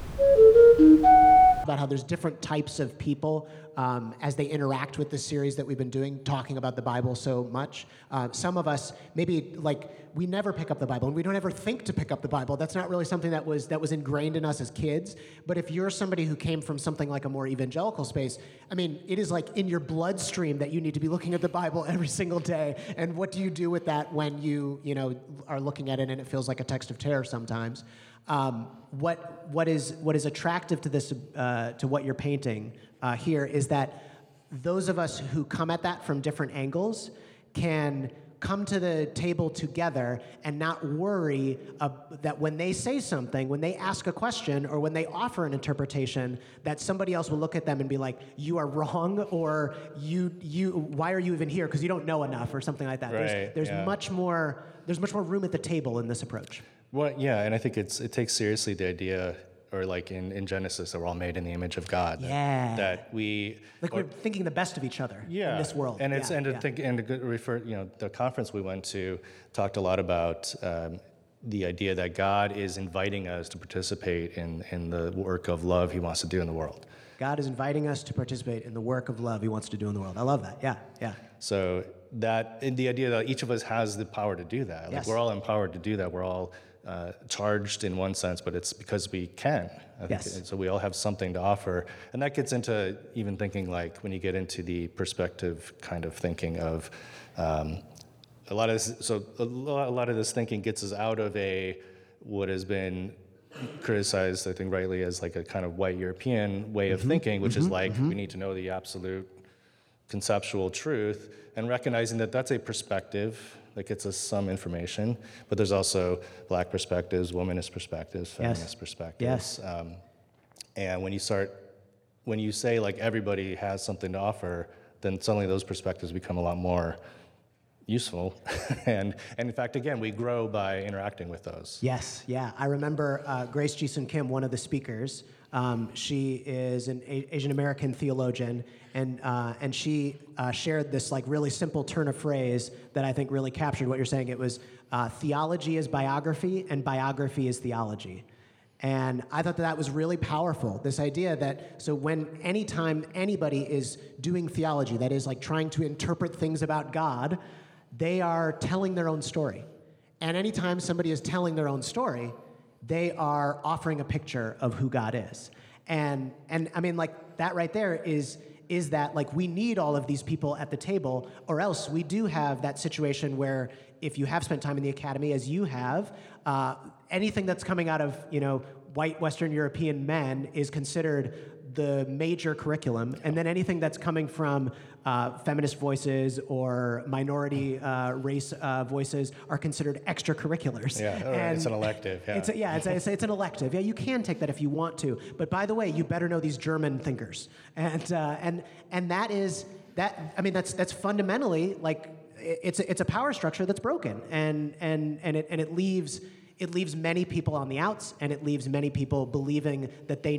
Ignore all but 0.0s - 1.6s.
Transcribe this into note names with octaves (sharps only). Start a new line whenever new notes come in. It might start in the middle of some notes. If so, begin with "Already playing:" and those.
C#5
A4
A#4
D#4
F#5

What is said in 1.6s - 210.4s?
about how there's different types of people um, as they interact with the series that we've been doing talking about the Bible so much. Uh, some of us maybe like we never pick up the Bible and we don't ever think to pick up the Bible. That's not really something that was that was ingrained in us as kids. But if you're somebody who came from something like a more evangelical space, I mean, it is like in your bloodstream that you need to be looking at the Bible every single day. And what do you do with that when you you know are looking at it and it feels like a text of terror sometimes? Um, what what is what is attractive to this uh, to what you're painting uh, here is that those of us who come at that from different angles can come to the table together and not worry uh, that when they say something, when they ask a question, or when they offer an interpretation, that somebody else will look at them and be like, "You are wrong," or "You you why are you even here? Because you don't know enough," or something like that. Right, there's there's yeah. much more there's much more room at the table in this approach. well yeah and i think it's it takes seriously the idea or like in, in genesis that we're all made in the image of god that, Yeah. that we Like or- we're thinking the best of each other yeah, in this world. And it's Yeah, and to yeah. think and to refer, you know, the conference we went to talked a lot about um, the idea that God is inviting us to participate in in the work of love He wants to do in the world. God is inviting us to participate in the work of love He wants to do in the world. I love that. Yeah, yeah. So that and the idea that each of us has the power to do that. Like Yes. we're all empowered to do that. We're all uh, charged in one sense, but it's because we can. I. Yes. And so we all have something to offer, and that gets into even thinking like when you get into the perspective kind of thinking of. Um, a lot of this, so a lot, a lot of this thinking gets us out of a what has been criticized, I think rightly, as like a kind of white European way of thinking, which is like we need to know the absolute conceptual truth, and recognizing that that's a perspective that gets us some information, but there's also black perspectives, womanist perspectives, feminist perspectives. Yes. Um, and when you start, when you say like everybody has something to offer, then suddenly those perspectives become a lot more useful. and, and in fact, again, we grow by interacting with those. Yes, yeah. I remember uh, Grace Ji-Sun Kim, one of the speakers. Um, she is an A- Asian American theologian, and uh, and she uh, shared this like really simple turn of phrase that I think really captured what you're saying. It was uh, theology is biography, and biography is theology. And I thought that that was really powerful. This idea that, so when anytime anybody is doing theology, that is like trying to interpret things about God, they are telling their own story. And anytime somebody is telling their own story, they are offering a picture of who God is. And, and I mean, like, that right there is, is that, like, we need all of these people at the table, or else we do have that situation where if you have spent time in the academy, as you have, uh, anything that's coming out of, you know, white Western European men is considered the major curriculum, and then anything that's coming from uh, feminist voices or minority uh, race uh, voices are considered extracurriculars. Yeah, or it's an elective, yeah. It's a, yeah, it's, a, it's, a- it's an elective. Yeah, you can take that if you want to. But by the way, you better know these German thinkers, and uh, and and that is that. I mean, that's that's fundamentally like it's a, it's a power structure that's broken, and and and it and it leaves. It leaves many people on the outs, and it leaves many people believing that they